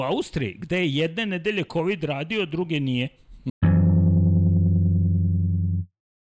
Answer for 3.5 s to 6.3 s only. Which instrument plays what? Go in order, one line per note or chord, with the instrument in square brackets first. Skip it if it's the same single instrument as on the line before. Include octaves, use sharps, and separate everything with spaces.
[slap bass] F#2 E3 F3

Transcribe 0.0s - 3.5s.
Austriji, gde je jedne nedelje COVID radio, druge nije.